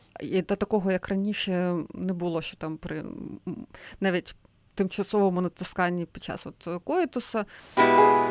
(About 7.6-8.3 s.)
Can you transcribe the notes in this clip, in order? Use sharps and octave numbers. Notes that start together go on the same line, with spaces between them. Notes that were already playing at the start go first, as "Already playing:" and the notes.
B2 G#3 B3 E4 G4
G#4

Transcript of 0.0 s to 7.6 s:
і та такого, як раніше, не було, що там при навіть тимчасовому натисканні під час от коїтуса,